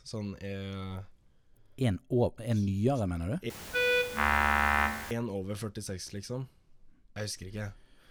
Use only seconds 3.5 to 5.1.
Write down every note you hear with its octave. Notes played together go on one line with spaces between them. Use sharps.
B4
D2